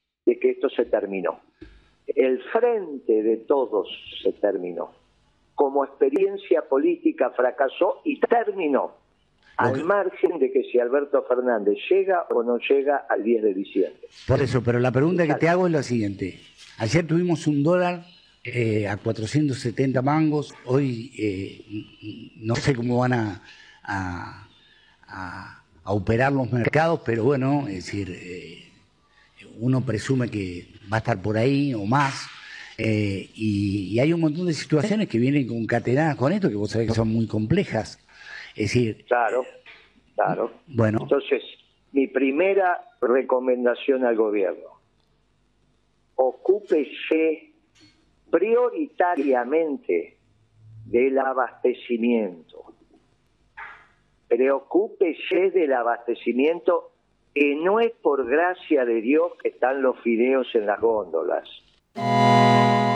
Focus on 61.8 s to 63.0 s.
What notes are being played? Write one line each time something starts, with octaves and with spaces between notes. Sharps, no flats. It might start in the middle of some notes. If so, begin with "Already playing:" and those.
B2 G#3 F5 B5